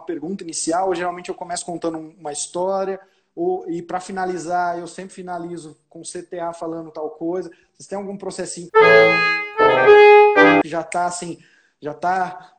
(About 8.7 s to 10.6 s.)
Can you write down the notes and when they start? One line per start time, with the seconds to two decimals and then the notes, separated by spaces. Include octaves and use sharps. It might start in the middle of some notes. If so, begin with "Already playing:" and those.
8.75 A4
8.81 A2 E3 G#4
9.58 E2 C3 D#3 A4
9.67 G#4
9.76 G4
9.85 G#4
10.35 G2 E3 G4
10.44 G#4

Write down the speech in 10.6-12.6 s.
que já está assim, já está